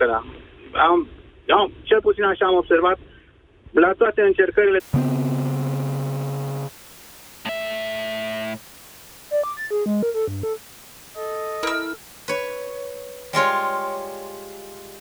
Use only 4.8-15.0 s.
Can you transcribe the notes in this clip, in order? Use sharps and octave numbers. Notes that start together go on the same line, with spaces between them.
C#3 B3 C4
A2 E5
D5
D6
A6
G#4
G#3
A#4
A4
G2
A4
A4 D#5
E4 A#4 E6
B4 C#5
G3 G#3 F4 C#5